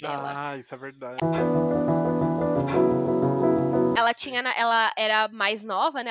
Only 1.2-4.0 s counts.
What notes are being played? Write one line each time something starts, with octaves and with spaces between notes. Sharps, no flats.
E3
B3 D4
E3
B3 D4
E3
B3 D4
E3
B3 D4
C#3
F#3 B3 E4
C#3
F#3 B3 E4
C#3
F#3 B3 E4
C#3
F#3 B3 E4